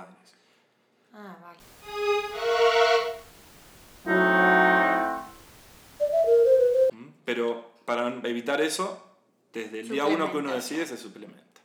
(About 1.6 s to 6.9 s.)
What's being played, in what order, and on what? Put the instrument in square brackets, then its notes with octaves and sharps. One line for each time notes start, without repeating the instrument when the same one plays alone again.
[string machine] G#4 D#6
A#4 E5 F5 C#6 F#6
[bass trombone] F#3 [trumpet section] A3 C4 F#5 [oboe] D#4 [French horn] E4
[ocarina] D5
E5
A#4
C5
B4
C5